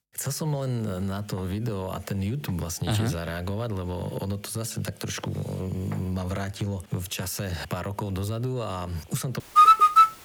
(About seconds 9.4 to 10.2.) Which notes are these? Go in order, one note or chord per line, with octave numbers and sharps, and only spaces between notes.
D#6
E6
D#6
E6